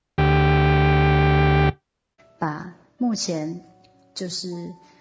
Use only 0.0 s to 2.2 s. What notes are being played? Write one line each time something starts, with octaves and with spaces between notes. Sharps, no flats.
D2 G4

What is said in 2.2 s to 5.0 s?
把目前就是